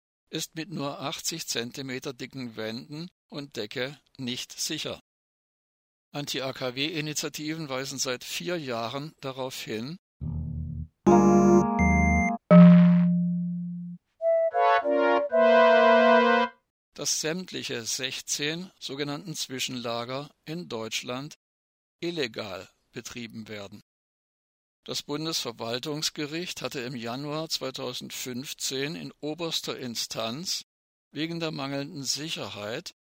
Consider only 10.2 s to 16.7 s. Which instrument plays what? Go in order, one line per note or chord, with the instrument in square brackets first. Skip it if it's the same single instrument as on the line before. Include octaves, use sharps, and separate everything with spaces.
[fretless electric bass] E1 D#2
[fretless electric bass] D2 C4 D4 [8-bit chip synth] G3 [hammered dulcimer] G#3 A#3 [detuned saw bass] F4
[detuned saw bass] D#2 [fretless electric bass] F#3 [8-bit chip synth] C7
[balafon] F3
[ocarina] E5
[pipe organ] A4 B4 C#5 [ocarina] F5
[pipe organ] C#4 F4 A#4 [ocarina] D5
[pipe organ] A#3 B4 C5 [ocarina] E5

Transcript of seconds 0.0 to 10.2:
ist mit nur 80 Zentimeter dicken Wänden und Decke nicht sicher. Anti-AKW-Initiativen weisen seit vier Jahren darauf hin,